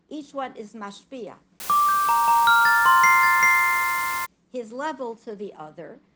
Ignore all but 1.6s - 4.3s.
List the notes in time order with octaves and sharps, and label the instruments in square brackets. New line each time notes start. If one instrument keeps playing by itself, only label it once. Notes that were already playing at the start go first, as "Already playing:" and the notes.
[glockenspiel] D6
G6
A#5
A#5
F6
A6
C6
C7
A6
C7